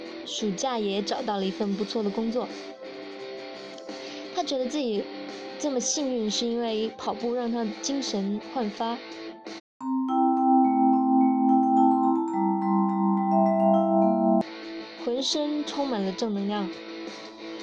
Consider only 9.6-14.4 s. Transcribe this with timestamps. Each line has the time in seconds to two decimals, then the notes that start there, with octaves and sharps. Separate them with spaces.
9.81 C4 A#5
10.09 E4 G5
10.37 C4 G5
10.64 A3
10.93 C4
11.21 A3
11.49 E4 G5
11.63 G5
11.77 E4 A5
11.91 C6
12.03 E4 A#5
12.16 A5
12.28 A#5
12.34 G3
12.62 G3 C6
12.89 G3 A#5
13.17 G3 G5
13.31 E5
13.46 G3 E5
13.60 F5
13.74 E4
14.02 A#3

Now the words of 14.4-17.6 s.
浑身充满了正能量。